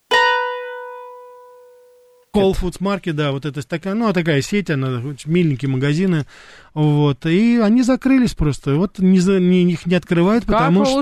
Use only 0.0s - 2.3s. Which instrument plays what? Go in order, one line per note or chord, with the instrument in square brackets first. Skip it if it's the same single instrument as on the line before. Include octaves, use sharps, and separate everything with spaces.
[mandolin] B4 A#5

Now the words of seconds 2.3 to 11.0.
Whole Foods Market, да, вот это такая, ну, такая сеть, она, миленькие магазины, вот, и они закрылись просто, вот не, не, их не открывают, как потому что...